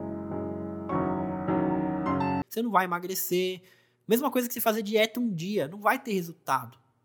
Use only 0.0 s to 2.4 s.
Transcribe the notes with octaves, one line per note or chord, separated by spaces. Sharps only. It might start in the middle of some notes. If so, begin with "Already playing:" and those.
Already playing: F#1 F#2 E3 G#3
F#1 F#2 E3 G#3
F#1 E2 D#3 F#3 C#4 C#6
F#1 E2 D#3 F#3 C#4
F#2 C#3 F#3 C#4 C6
A5